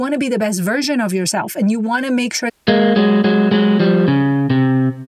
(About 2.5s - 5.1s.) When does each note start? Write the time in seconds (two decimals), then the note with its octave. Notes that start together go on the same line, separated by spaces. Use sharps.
2.68 G#3 A#3
2.96 F#3 G#3
3.24 F#3 G#3
3.51 F#3 G#3
3.80 F3 G3
4.08 C#3
4.50 C3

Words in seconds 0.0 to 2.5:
want to be the best version of yourself, and you want to make sure